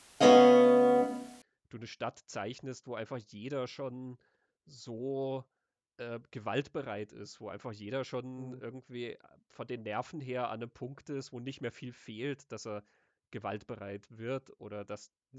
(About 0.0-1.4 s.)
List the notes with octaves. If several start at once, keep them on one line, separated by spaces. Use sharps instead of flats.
D2 B2 B3 C#4 D#5 F5